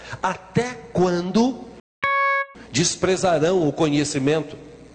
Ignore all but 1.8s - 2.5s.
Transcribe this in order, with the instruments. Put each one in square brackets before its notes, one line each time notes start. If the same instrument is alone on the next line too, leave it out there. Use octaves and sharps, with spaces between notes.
[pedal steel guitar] C#5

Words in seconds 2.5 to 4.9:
desprezarão o conhecimento?